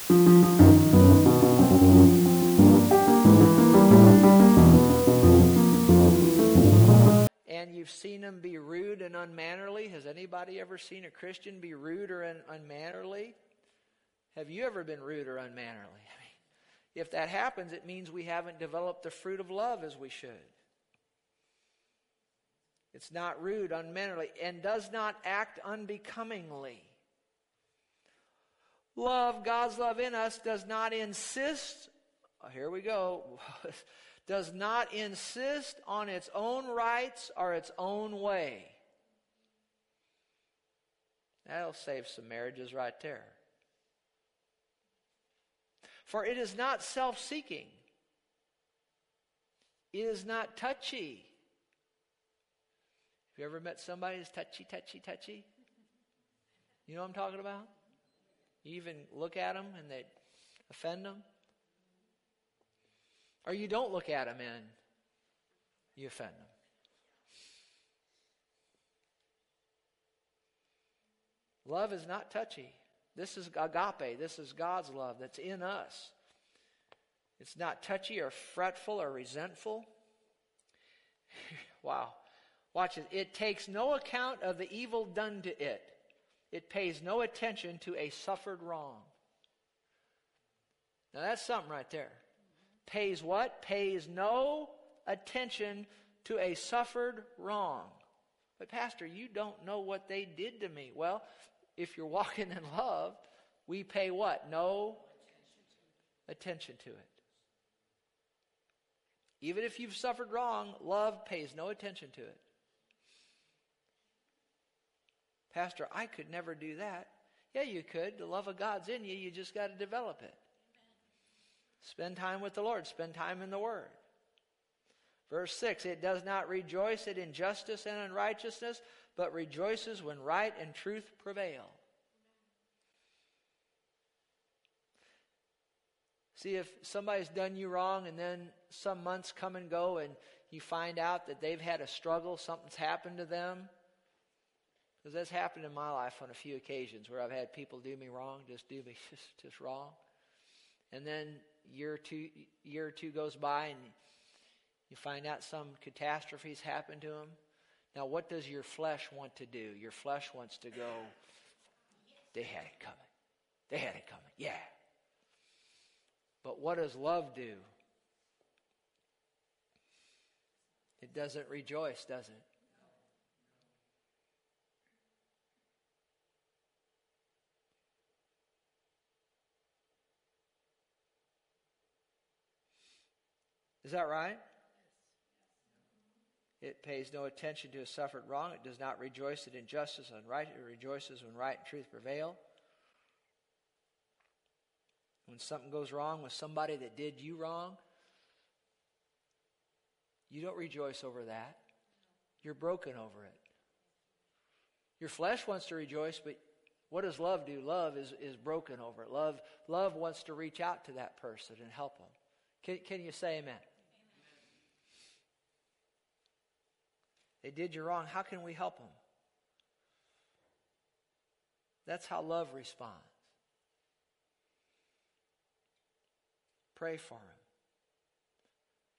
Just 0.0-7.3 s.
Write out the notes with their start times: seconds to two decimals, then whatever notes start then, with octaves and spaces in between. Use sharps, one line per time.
0.10 F3
0.26 F3
0.43 F3
0.59 F#2 D#3
0.76 D#3
0.93 F#2 B3
1.09 D#3
1.26 B2
1.42 B2
1.59 F#2 C4
1.71 F#2
1.75 C4
1.81 F#2
1.92 F3
2.08 F3
2.26 C4
2.42 F3
2.58 G2 A#3
2.75 D4
2.91 G4
3.08 A#3
3.25 G#2 E3
3.41 E3
3.58 A#3
3.74 G3
3.90 A2 G3
4.07 D4
4.23 G3
4.40 A#3
4.57 E2 B2
4.73 B3
4.90 B3
5.07 B2
5.23 F2 F3
5.39 F3
5.56 A#3
5.73 A#3
5.89 F2 F4
6.06 E3
6.22 E3
6.39 A3
6.55 F2 A#2
6.63 G2
6.72 G#2 F3
6.80 A2
6.88 A#2 G#3
7.06 G#3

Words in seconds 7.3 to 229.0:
and you've seen them be rude and unmannerly? Has anybody ever seen a Christian be rude or un, unmannerly? Have you ever been rude or unmannerly? I mean, if that happens, it means we haven't developed the fruit of love as we should. It's not rude, unmannerly, and does not act unbecomingly. Love, God's love in us, does not insist, oh, here we go, does not insist on its own rights or its own way. That'll save some marriages right there. For it is not self seeking, it is not touchy. Have you ever met somebody who's touchy, touchy, touchy? You know what I'm talking about? You even look at them and they offend them. Or you don't look at them and you offend them. Love is not touchy. This is agape. This is God's love that's in us. It's not touchy or fretful or resentful. wow. Watch it. It takes no account of the evil done to it. It pays no attention to a suffered wrong. Now that's something right there. Pays what? Pays no attention to a suffered wrong. But, Pastor, you don't know what they did to me. Well, if you're walking in love, we pay what? No attention to it. Even if you've suffered wrong, love pays no attention to it. Pastor, I could never do that. Yeah, you could. The love of God's in you. You just got to develop it. Spend time with the Lord. Spend time in the Word. Verse 6 It does not rejoice at injustice and unrighteousness, but rejoices when right and truth prevail. See, if somebody's done you wrong and then some months come and go and you find out that they've had a struggle, something's happened to them, because that's happened in my life on a few occasions where I've had people do me wrong, just do me just, just wrong. And then year two year or two goes by and you find out some catastrophes happened to them. Now what does your flesh want to do? Your flesh wants to go, they had it coming. They had it coming. Yeah. But what does love do? It doesn't rejoice, does it? Is that right? It pays no attention to a suffered wrong. It does not rejoice at injustice and right. It rejoices when right and truth prevail. When something goes wrong with somebody that did you wrong, you don't rejoice over that. You're broken over it. Your flesh wants to rejoice, but what does love do? Love is, is broken over it. Love, love wants to reach out to that person and help them. Can, can you say amen? They did you wrong. How can we help them? That's how love responds. Pray for him.